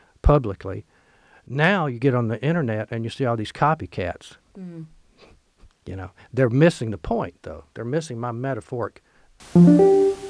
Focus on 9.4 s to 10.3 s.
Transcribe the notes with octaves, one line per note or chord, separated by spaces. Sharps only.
F3
D4
G4